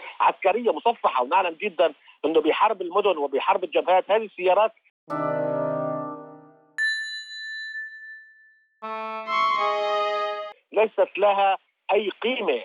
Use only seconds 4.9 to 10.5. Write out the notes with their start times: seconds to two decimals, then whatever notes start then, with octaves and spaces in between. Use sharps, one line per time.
5.10 C3 D#3 D4 E5
6.78 A6
8.83 A3
9.28 E5 C6 C#6
9.60 G#4 D#5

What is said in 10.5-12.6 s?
ليست لها أي قيمة.